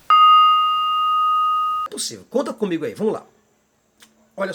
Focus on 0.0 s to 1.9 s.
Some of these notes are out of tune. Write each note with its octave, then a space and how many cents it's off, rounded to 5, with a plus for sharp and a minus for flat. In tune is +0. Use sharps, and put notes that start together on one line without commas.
D#6 +5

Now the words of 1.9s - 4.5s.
possível. Conta comigo aí, vamos lá. Olha